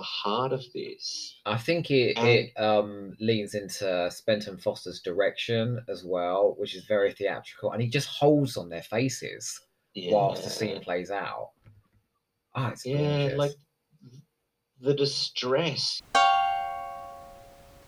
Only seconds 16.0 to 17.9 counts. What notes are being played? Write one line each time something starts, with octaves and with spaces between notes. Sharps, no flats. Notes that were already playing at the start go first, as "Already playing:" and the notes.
C#5 F5 G5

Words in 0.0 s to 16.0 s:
heart of this. I think it, And- it um, leans into Spenton Foster's direction as well, which is very theatrical, and he just holds on their faces whilst the scene plays out. Oh, it's yeah, gorgeous. like the distress,